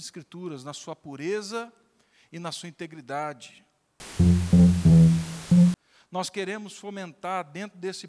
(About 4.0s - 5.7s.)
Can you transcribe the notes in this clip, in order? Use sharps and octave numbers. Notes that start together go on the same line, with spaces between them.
F2 F3
F2 F3
E2 E3
F3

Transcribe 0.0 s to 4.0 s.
Escrituras na sua pureza e na sua integridade.